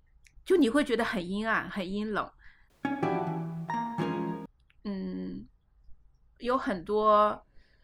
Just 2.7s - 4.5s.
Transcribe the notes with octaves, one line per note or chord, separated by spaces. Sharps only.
C#4
E3 F3 E4 F#4 G4 D5
E3
A#3 A#5
E3 F3 G#3 C#4 A#4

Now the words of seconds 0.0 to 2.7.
就你会觉得很阴暗、很阴冷，